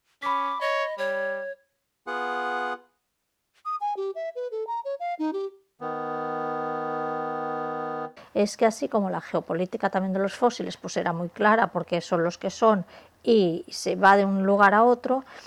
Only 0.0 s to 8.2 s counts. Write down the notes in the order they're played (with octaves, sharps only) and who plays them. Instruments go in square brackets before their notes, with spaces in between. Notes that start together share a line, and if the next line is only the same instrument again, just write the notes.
[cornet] C#4 [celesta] B5 B6 [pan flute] D6
[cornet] C#5 [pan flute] D#5
[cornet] G3 [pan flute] C#5
[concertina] B3 F4 G#4 F#5
[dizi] D#6
G#5
G4
E5
B4
A4
A#5
C#5
F5
D#4
G4
[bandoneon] D#3 B3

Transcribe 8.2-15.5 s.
es que así como la geopolítica también de los fósiles pues era muy clara porque son los que son y se va de un lugar a otro.